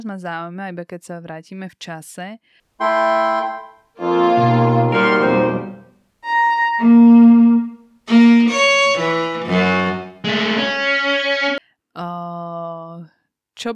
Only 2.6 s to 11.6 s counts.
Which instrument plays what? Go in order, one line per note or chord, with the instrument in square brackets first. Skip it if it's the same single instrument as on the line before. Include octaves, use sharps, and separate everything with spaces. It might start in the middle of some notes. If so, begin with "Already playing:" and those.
[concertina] A3 E4 G5 C6
[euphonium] F2 [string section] A#3 F4
[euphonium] D#2 [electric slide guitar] B2
[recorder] G3 [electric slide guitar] F#4 A#4 [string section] C6 F6
[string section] B1 F2 G3 [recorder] C5
[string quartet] A#5
A#3
[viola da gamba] A#3
C#5
E3
F#2
[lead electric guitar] G#3 A3
C#4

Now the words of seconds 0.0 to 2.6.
ma zaujíma, iba keď sa vrátime v čase,